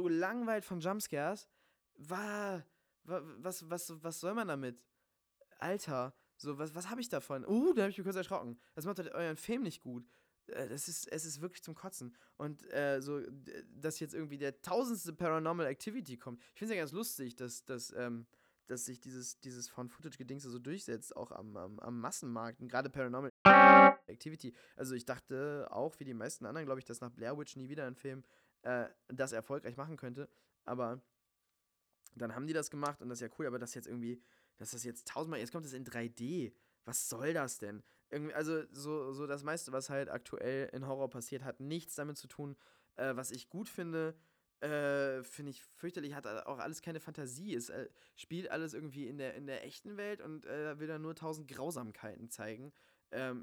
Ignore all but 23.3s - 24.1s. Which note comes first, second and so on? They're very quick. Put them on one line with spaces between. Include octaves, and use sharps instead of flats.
G3 C4 C#4